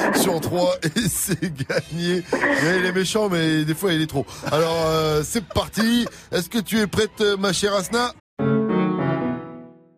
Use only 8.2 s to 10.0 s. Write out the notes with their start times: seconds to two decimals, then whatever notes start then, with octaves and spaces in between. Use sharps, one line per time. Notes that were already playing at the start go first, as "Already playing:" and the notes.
8.39 C#3 A3 C#4
8.69 D#3 F#3 D#4
8.98 C#3 E3 C#4
9.21 B2 B3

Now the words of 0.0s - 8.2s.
sur trois et c'est gagné. Ouais, il est méchant, mais des fois, il est trop. Alors, euh, c'est parti. Est-ce que tu es prête, euh, ma chère Asna?